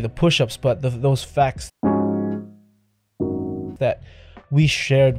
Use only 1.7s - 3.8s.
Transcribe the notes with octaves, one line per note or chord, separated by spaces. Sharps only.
G#2 F3 G#3 C#4 F#4
G#1 F#2 D#3 F#3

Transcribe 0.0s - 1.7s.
the push-ups, but the, those facts